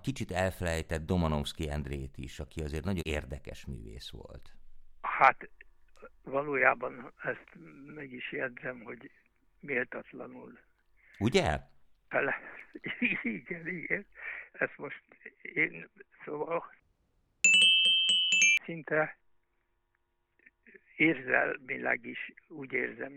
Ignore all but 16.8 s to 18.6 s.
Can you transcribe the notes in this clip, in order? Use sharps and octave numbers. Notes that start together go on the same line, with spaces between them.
E7
F#7
G7
G7
F#7
E7
D7